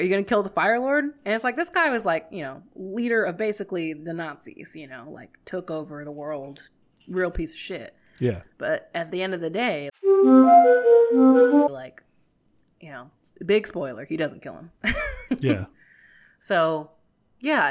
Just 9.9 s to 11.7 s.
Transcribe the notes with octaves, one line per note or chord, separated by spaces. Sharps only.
G4
C4
F5
B4
A#4
C4
B4
D4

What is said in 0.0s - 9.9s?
you going to kill the Fire Lord? And it's like, this guy was like, you know, leader of basically the Nazis, you know, like took over the world, real piece of shit. Yeah. But at the end of the day,